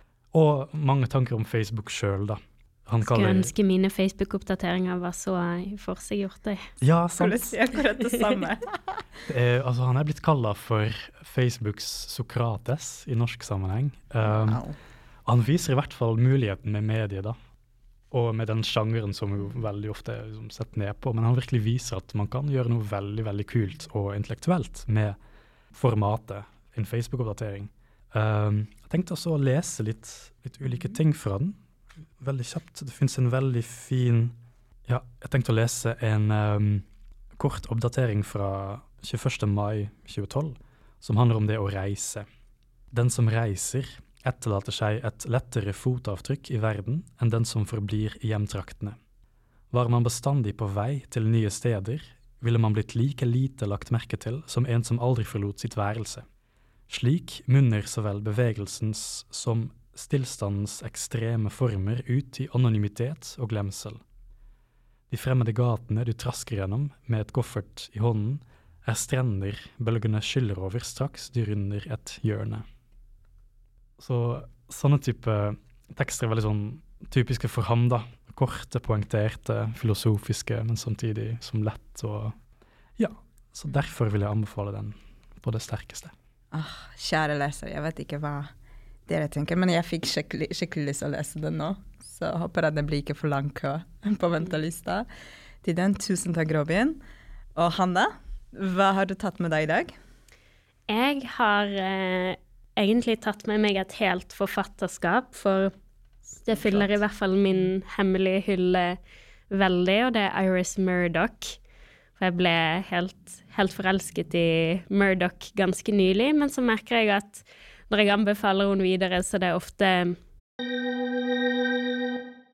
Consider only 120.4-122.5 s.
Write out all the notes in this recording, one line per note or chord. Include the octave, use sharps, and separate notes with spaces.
B3 G5 A#6